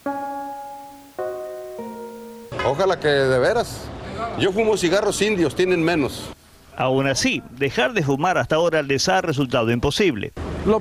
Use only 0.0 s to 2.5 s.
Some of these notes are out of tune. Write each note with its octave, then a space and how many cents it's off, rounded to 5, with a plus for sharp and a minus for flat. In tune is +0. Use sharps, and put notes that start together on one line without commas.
C#4 +30 G#5 +0
F#4 +0 C5 +0 D#5 +0
A3 +25 A#4 +10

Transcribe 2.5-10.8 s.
Ojalá que de veras. Yo fumo cigarros indios, tienen menos. Aún así, dejar de fumar hasta ahora les ha resultado imposible. Lo